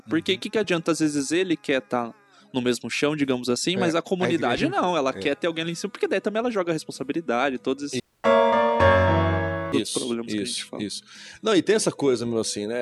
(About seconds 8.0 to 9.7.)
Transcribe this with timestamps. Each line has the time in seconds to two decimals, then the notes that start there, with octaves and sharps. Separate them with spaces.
8.24 A#3 C#5 E5
8.52 A#3 D5
8.80 F#2 C#5
9.07 E3